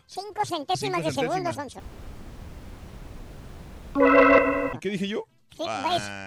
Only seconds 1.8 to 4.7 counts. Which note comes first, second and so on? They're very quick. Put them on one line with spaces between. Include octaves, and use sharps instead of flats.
C#4 B4 E5 C5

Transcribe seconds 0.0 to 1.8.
Cinco centésimas Cinco de segundos. Sonso.